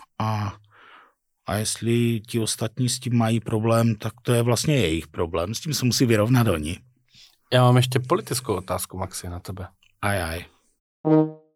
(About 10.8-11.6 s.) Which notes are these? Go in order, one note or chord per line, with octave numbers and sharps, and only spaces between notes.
D#3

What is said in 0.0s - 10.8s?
a a jestli ti ostatní s tím mají problém, tak to je vlastně jejich problém. S tím se musí vyrovnat oni. Já mám ještě politickou otázku, Maxi, na tebe. Aj, aj.